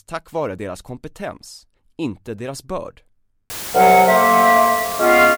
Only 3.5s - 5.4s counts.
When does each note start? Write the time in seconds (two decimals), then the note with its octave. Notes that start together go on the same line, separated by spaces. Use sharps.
3.75 C2 F#3 F5 F#5
4.08 A3 A#3 C5 E5
5.00 G#3 B3 C#4 F4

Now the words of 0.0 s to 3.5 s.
tack vare deras kompetens, inte deras börd.